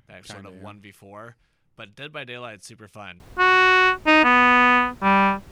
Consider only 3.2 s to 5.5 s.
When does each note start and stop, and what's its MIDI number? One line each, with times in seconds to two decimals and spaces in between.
3.39 3.90 66
4.06 4.20 63
4.24 4.87 59
5.03 5.31 55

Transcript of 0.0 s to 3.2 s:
that sort Kinda, of yeah. one v four. But Dead by Daylight's super fun.